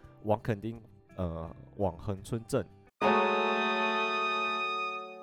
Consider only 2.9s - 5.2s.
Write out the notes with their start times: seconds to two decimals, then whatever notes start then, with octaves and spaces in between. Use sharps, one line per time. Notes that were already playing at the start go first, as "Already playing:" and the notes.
3.02 F#3 G#3 A3 G#4 C#5 A#5 D#6